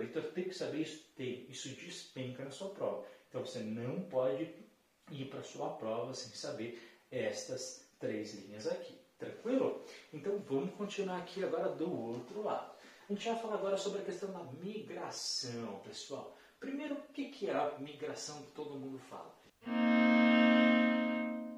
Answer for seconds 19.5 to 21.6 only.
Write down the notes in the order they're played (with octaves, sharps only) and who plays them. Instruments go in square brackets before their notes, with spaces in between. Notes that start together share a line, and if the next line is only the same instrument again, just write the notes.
[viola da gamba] A#3 C4 D#4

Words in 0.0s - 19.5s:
Então tem que saber isso, tem, isso despenca na sua prova. Então você não pode ir para a sua prova sem saber estas três linhas aqui. Tranquilo? Então vamos continuar aqui agora do outro lado. A gente vai falar agora sobre a questão da migração, pessoal. Primeiro, o que é a migração que todo mundo fala?